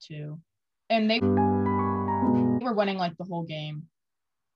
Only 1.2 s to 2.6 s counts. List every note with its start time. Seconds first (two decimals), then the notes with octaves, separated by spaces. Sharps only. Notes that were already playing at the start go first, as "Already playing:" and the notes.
Already playing: G2 G3 B3
1.37 G#5
1.66 B5
1.79 C#6
1.94 B5
2.08 A#5
2.22 B2 G#3 B3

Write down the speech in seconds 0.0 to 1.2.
too. And they